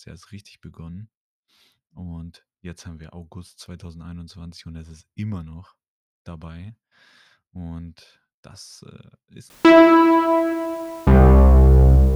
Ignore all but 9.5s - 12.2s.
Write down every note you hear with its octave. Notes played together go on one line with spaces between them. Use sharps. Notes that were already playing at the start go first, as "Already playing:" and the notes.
E4
C2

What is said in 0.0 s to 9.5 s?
ja erst richtig begonnen. Und jetzt haben wir August 2021 und es ist immer noch dabei. Und das, äh, ist